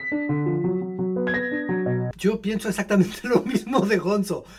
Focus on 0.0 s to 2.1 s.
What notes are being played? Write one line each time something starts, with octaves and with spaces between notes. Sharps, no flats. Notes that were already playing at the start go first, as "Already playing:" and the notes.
Already playing: B6
D4
D3
F3
F#3
F#3
F#3
B3
G#6
B3 A#6
D4
F#3
B2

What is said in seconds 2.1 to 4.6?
yo pienso exactamente lo mismo de Gonzo.